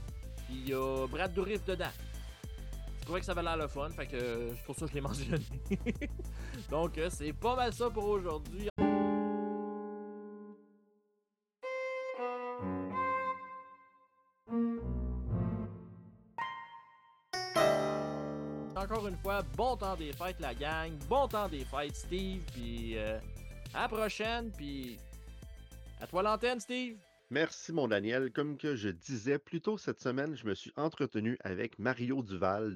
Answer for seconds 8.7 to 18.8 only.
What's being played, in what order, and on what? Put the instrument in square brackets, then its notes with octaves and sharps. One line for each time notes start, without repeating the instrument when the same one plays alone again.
[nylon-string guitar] G#3 A3 D4 G4
[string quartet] C5
B3
F#2
C5
[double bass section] A#3
B1
G#1 A#2 F3 A3
[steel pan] A#5 C6
[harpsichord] F#4
[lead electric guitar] D2 [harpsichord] G3 D#5 C6 [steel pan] E4 E5 F#5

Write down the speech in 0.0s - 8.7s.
Il y a Brad Dourif dedans. Je trouvais que ça avait l'air le fun, fait que euh, c'est pour ça que je l'ai mentionné. Donc euh, c'est pas mal ça pour aujourd'hui.